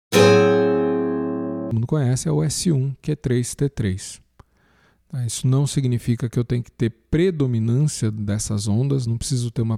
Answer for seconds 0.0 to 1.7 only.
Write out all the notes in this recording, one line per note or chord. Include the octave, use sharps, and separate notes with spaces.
A2 F#3 C4 G#4 G#5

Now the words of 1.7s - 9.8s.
mundo conhece é o S1, que é 3T3. Tá? Isso não significa que eu tenho que ter predominância dessas ondas, não preciso ter uma